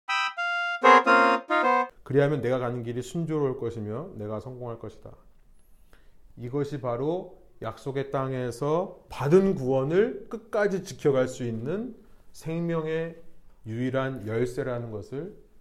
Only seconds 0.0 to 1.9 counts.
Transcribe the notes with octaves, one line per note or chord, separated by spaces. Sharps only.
G5 B5 D#6 E6
F5
B3 C4 G#4 A#4 C5 C#5
A#3 C4 C#4 F4 F5 D#6
D#4 F4
B3 C5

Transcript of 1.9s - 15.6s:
그리하면 내가 가는 길이 순조로울 것이며 내가 성공할 것이다. 이것이 바로 약속의 땅에서 받은 구원을 끝까지 지켜갈 수 있는 생명의 유일한 열쇠라는 것을